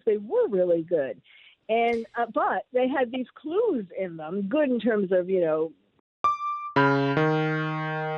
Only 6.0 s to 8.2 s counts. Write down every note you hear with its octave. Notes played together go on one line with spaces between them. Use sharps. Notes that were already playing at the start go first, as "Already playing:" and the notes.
D6
C#3 B5 F6 G6
D#3